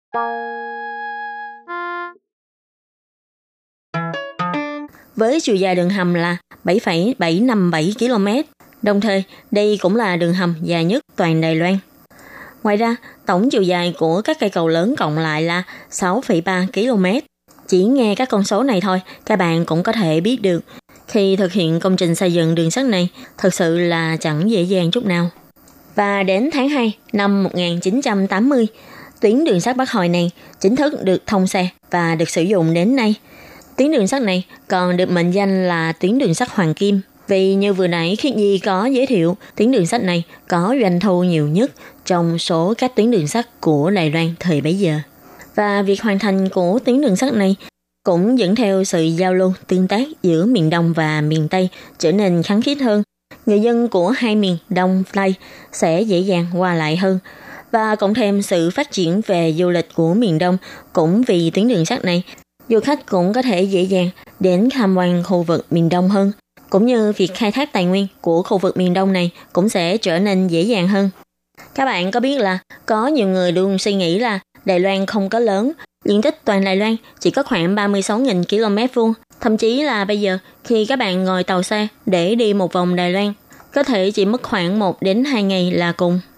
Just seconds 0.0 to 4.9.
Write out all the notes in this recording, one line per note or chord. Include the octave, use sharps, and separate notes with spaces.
A#3 G#5
F4
E3
C#5
F3
D4